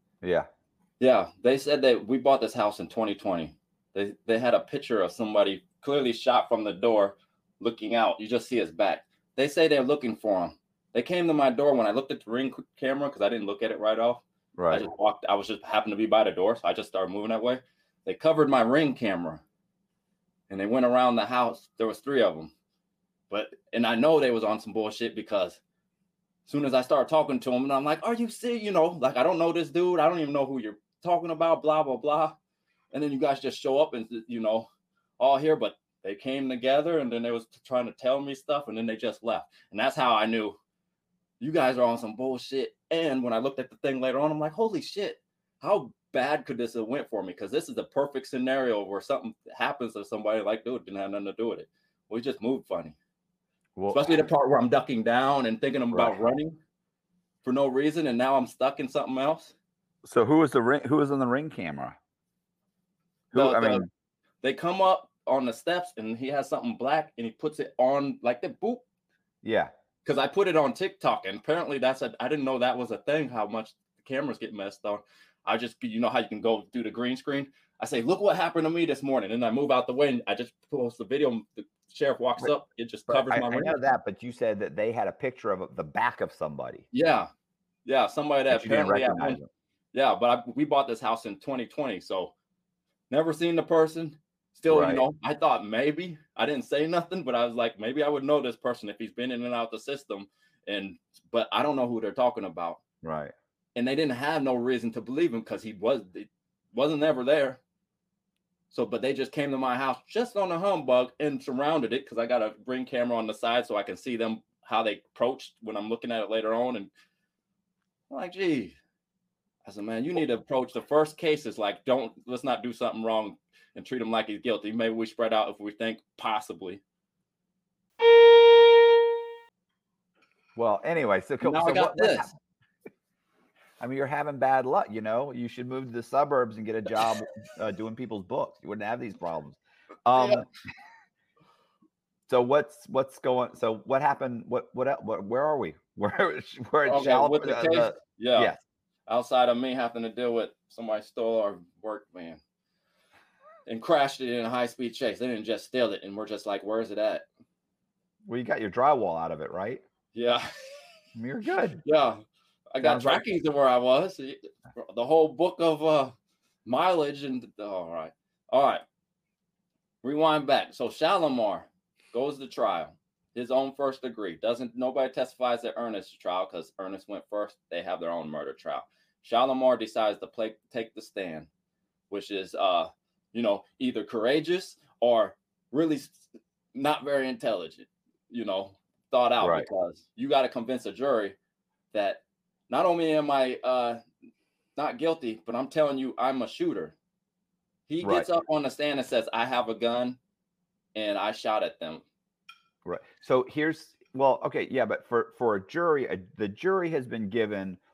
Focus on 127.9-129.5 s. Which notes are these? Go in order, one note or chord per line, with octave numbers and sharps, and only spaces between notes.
A#4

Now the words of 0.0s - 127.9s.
Yeah. Yeah, they said that we bought this house in 2020. They they had a picture of somebody clearly shot from the door, looking out. You just see his back. They say they're looking for him. They came to my door when I looked at the ring camera because I didn't look at it right off. Right. I just walked. I was just happened to be by the door, so I just started moving that way. They covered my ring camera, and they went around the house. There was three of them, but and I know they was on some bullshit because soon as I started talking to them, and I'm like, "Are you serious?" You know, like I don't know this dude. I don't even know who you're talking about. Blah blah blah. And then you guys just show up and you know all here, but they came together and then they was trying to tell me stuff, and then they just left. And that's how I knew you guys are on some bullshit. And when I looked at the thing later on, I'm like, holy shit, how bad could this have went for me? Because this is the perfect scenario where something happens to somebody like, dude, didn't have nothing to do with it. We just moved funny. Well, Especially the part where I'm ducking down and thinking about Right. running for no reason, and now I'm stuck in something else. So who was the ring? Who was on the ring camera? Who? The- I the- mean, They come up on the steps and he has something black and he puts it on like the boop. yeah. because I put it on TikTok and apparently that's a I didn't know that was a thing how much the cameras get messed on. I just you know how you can go do the green screen. I say, look what happened to me this morning, and I move out the way and I just post the video. The sheriff walks Right. up, it just covers I, my I ring. know that, but you said that they had a picture of the back of somebody. Yeah, yeah, somebody that But you didn't apparently at recognize one, them. yeah, but I, we bought this house in 2020, so never seen the person. Still, Right. you know, I thought maybe I didn't say nothing, but I was like, maybe I would know this person if he's been in and out the system, and but I don't know who they're talking about. Right. and they didn't have no reason to believe him because he was it wasn't ever there. So, but they just came to my house just on a humbug and surrounded it because I got a ring camera on the side so I can see them how they approached when I'm looking at it later on. And I'm like, gee, I said, man, you need to approach the first cases like, don't let's not do something wrong and treat him like he's guilty. Maybe we spread out if we think possibly.